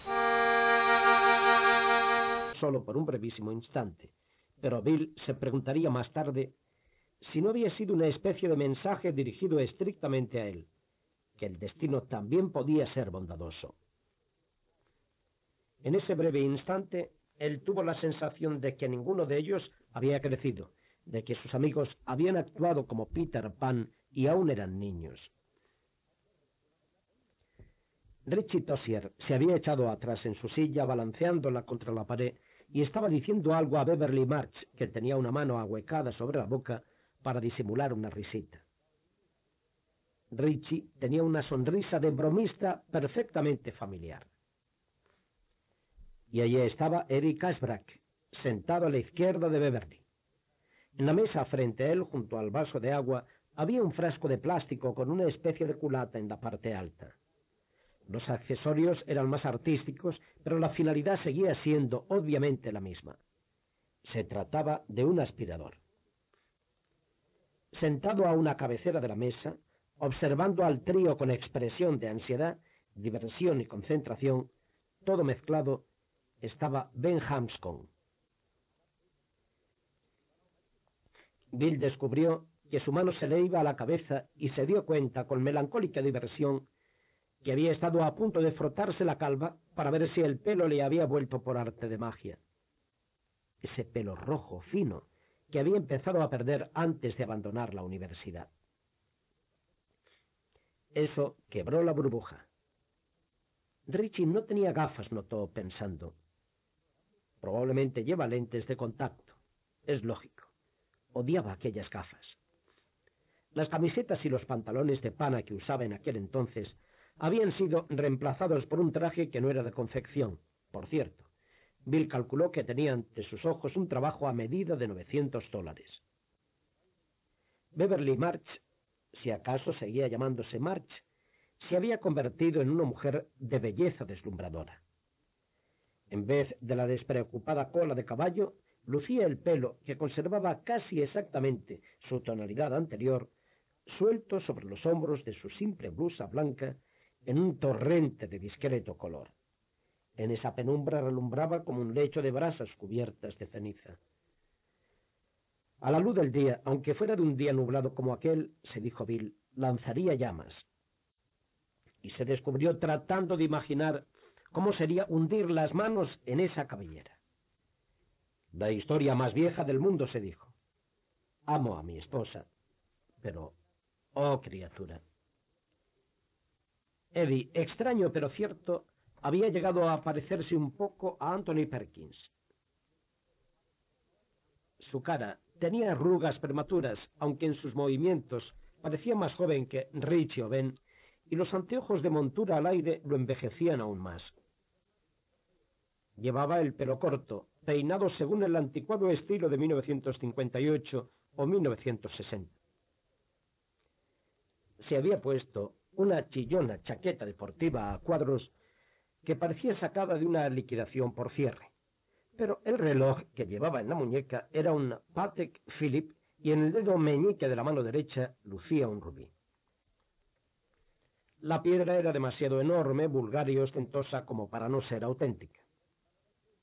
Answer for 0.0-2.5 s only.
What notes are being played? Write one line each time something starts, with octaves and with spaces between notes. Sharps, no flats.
A#3 G4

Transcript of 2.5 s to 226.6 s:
solo por un brevísimo instante, pero Bill se preguntaría más tarde si no había sido una especie de mensaje dirigido estrictamente a él, que el destino también podía ser bondadoso. En ese breve instante, él tuvo la sensación de que ninguno de ellos había crecido, de que sus amigos habían actuado como Peter Pan y aún eran niños. Richie Tossier se había echado atrás en su silla, balanceándola contra la pared, y estaba diciendo algo a Beverly March, que tenía una mano ahuecada sobre la boca para disimular una risita. Richie tenía una sonrisa de bromista perfectamente familiar. Y allí estaba Eric Ashbrack, sentado a la izquierda de Beverly. En la mesa frente a él, junto al vaso de agua, había un frasco de plástico con una especie de culata en la parte alta. Los accesorios eran más artísticos, pero la finalidad seguía siendo obviamente la misma. Se trataba de un aspirador. Sentado a una cabecera de la mesa, observando al trío con expresión de ansiedad, diversión y concentración, todo mezclado, estaba Ben Hampscombe. Bill descubrió que su mano se le iba a la cabeza y se dio cuenta con melancólica diversión que había estado a punto de frotarse la calva para ver si el pelo le había vuelto por arte de magia. Ese pelo rojo, fino, que había empezado a perder antes de abandonar la universidad. Eso quebró la burbuja. Richie no tenía gafas, notó pensando. Probablemente lleva lentes de contacto. Es lógico. odiaba aquellas gafas. Las camisetas y los pantalones de pana que usaba en aquel entonces habían sido reemplazados por un traje que no era de confección, por cierto. Bill calculó que tenía ante sus ojos un trabajo a medida de 900 dólares. Beverly March, si acaso seguía llamándose March, se había convertido en una mujer de belleza deslumbradora. En vez de la despreocupada cola de caballo, lucía el pelo, que conservaba casi exactamente su tonalidad anterior, suelto sobre los hombros de su simple blusa blanca en un torrente de discreto color. En esa penumbra relumbraba como un lecho de brasas cubiertas de ceniza. A la luz del día, aunque fuera de un día nublado como aquel, se dijo Bill, lanzaría llamas. Y se descubrió tratando de imaginar cómo sería hundir las manos en esa cabellera. La historia más vieja del mundo, se dijo. Amo a mi esposa, pero, oh criatura. Eddie, extraño pero cierto, había llegado a parecerse un poco a Anthony Perkins. Su cara tenía arrugas prematuras, aunque en sus movimientos parecía más joven que Richie o Ben, y los anteojos de montura al aire lo envejecían aún más. Llevaba el pelo corto, peinado según el anticuado estilo de 1958 o 1960. Se había puesto una chillona chaqueta deportiva a cuadros que parecía sacada de una liquidación por cierre. Pero el reloj que llevaba en la muñeca era un Patek Philippe y en el dedo meñique de la mano derecha lucía un rubí. La piedra era demasiado enorme, vulgar y ostentosa como para no ser auténtica.